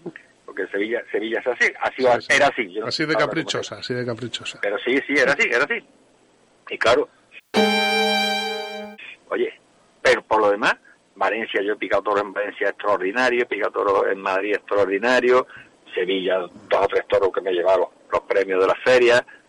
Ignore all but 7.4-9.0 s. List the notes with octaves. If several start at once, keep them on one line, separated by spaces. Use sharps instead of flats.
G#3 A4 G5